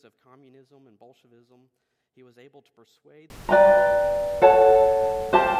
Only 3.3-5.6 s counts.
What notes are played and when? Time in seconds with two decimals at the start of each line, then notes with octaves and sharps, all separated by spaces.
3.49 B4 D5 G5 A#5
4.42 A4 C#5 F#5 A5
5.33 G4 C5 F5 A5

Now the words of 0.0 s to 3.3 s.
of communism and Bolshevism, he was able to persuade